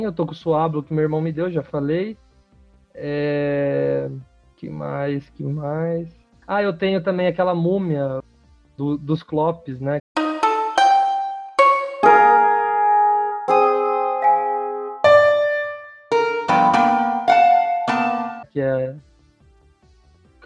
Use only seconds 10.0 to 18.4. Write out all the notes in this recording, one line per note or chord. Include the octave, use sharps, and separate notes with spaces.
D#4
A4
G5
C#5
G#4 A#4
C4 G#4 D#6
F5 G#5
D5
A#4
G2 F3 B3 G5
A#3 B3 G5
F5 F#5 A5
A#3 B3 A5